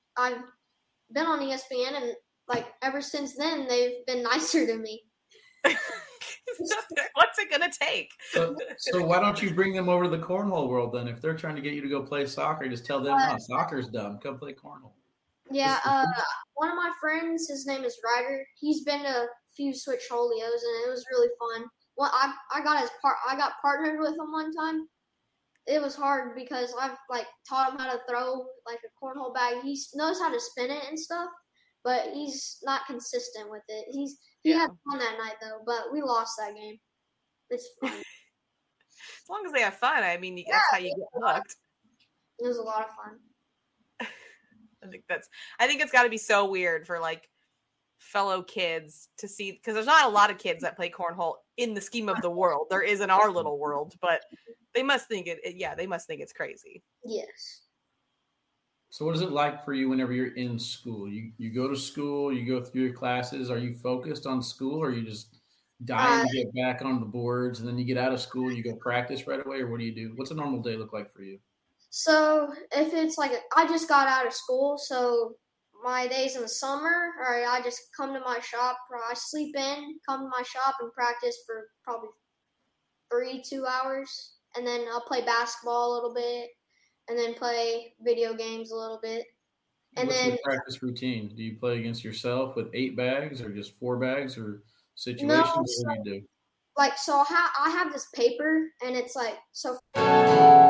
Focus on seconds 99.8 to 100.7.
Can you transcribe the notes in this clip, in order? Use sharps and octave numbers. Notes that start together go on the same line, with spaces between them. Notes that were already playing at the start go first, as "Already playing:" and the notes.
B2 F#3 C#4 A4 C#5
E3 B3 E4 G#4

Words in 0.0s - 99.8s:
I've been on ESPN, and like ever since then, they've been nicer to me. What's it gonna take? so, so why don't you bring them over to the cornhole world then? If they're trying to get you to go play soccer, just tell them, no, soccer's dumb. Come play cornhole. Yeah, uh, one of my friends, his name is Ryder. He's been to a few Switch Holios, and it was really fun. Well, I I got his part. I got partnered with him one time. It was hard because I've like taught him how to throw like a cornhole bag. He knows how to spin it and stuff, but he's not consistent with it. He's he Yeah. had fun that night though, but we lost that game. It's fun. As long as they have fun, I mean, that's how you get hooked. it was a lot of fun. I think that's. I think it's got to be so weird for like fellow kids to see because there's not a lot of kids that play cornhole in the scheme of the world. There is in our little world, but they must think it. it- Yeah, they must think it's crazy. Yes. So what is it like for you whenever you're in school? You you go to school, you go through your classes. Are you focused on school, or you just dying to uh, get back on the boards, and then you get out of school, you go practice right away, or what do you do? What's a normal day look like for you? So if it's like I just got out of school, so my days in the summer, or I just come to my shop, or I sleep in, come to my shop and practice for probably three, two hours, and then I'll play basketball a little bit, and then play video games a little bit. And What's then- your practice routine? Do you play against yourself with eight bags, or just four bags, or situations? what do you do? Like so, I ha- I have this paper, and it's like so.